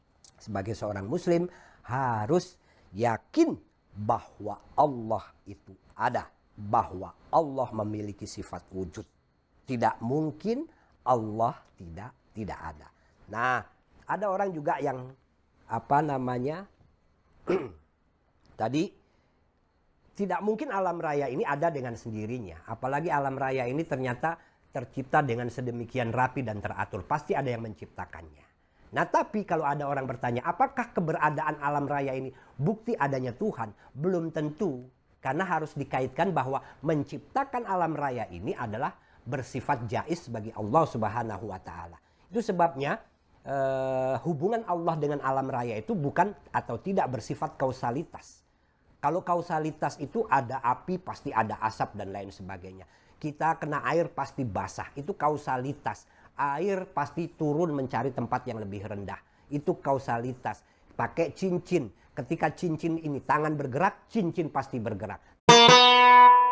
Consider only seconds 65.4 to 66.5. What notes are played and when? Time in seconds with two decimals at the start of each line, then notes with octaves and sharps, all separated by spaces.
65.49 A#3
65.68 B3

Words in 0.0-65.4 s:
sebagai seorang muslim harus yakin bahwa Allah itu ada, bahwa Allah memiliki sifat wujud. Tidak mungkin Allah tidak tidak ada. Nah, ada orang juga yang apa namanya? tadi tidak mungkin alam raya ini ada dengan sendirinya. Apalagi alam raya ini ternyata tercipta dengan sedemikian rapi dan teratur. Pasti ada yang menciptakannya. Nah tapi kalau ada orang bertanya, apakah keberadaan alam raya ini bukti adanya Tuhan? Belum tentu. Karena harus dikaitkan bahwa menciptakan alam raya ini adalah bersifat jais bagi Allah subhanahu wa ta'ala. Itu sebabnya uh, hubungan Allah dengan alam raya itu bukan atau tidak bersifat kausalitas. Kalau kausalitas itu ada api pasti ada asap dan lain sebagainya kita kena air pasti basah. Itu kausalitas. Air pasti turun mencari tempat yang lebih rendah. Itu kausalitas. Pakai cincin. Ketika cincin ini tangan bergerak, cincin pasti bergerak.